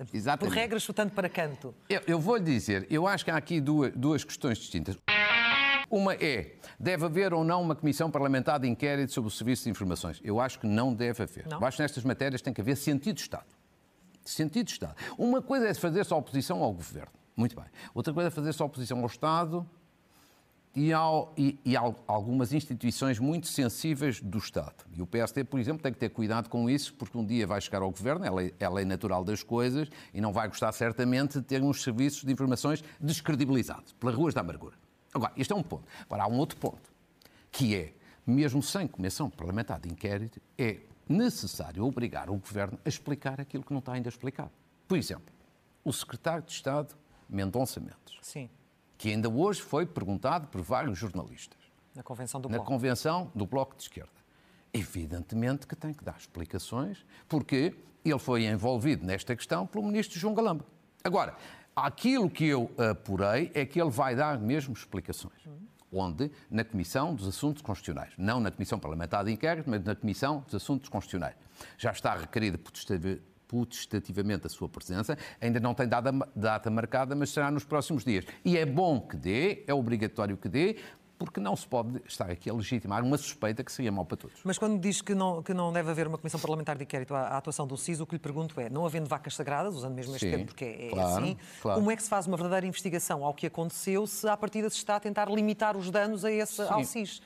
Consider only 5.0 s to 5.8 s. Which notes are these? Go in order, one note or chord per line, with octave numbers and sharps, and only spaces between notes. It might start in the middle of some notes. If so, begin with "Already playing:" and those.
G#3
A#3
C#4